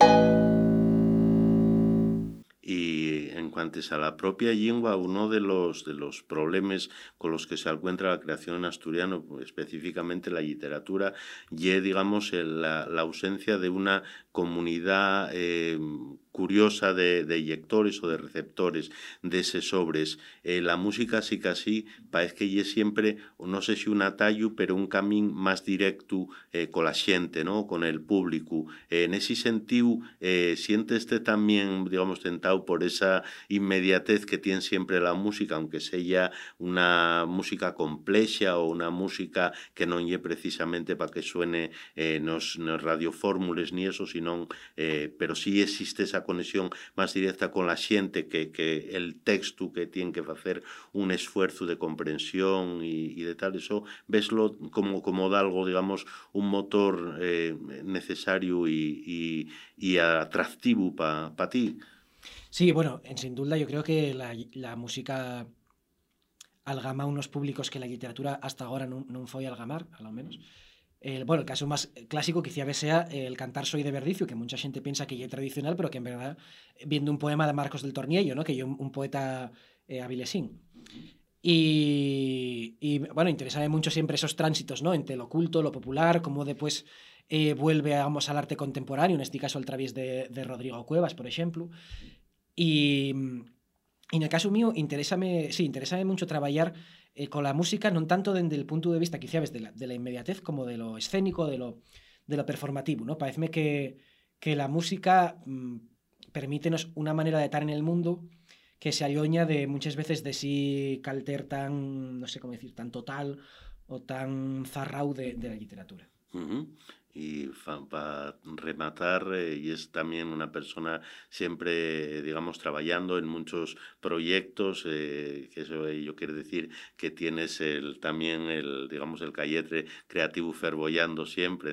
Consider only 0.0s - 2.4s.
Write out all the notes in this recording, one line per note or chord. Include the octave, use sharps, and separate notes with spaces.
A1 B4 D#5 G#5